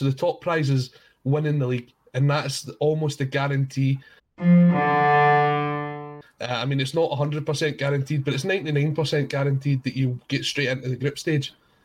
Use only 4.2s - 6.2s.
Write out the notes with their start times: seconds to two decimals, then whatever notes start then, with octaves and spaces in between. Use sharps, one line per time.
4.39 F3
4.73 D3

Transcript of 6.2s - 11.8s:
Uh, I mean, it's not 100% guaranteed, but it's 99% guaranteed that you get straight into the group stage.